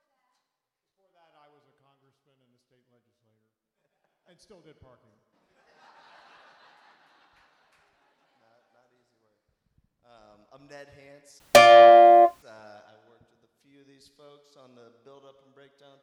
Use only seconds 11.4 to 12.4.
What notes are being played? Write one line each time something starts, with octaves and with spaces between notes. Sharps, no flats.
F4 D5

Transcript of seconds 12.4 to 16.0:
Uh, I worked with a few of these folks on the build up and breakdown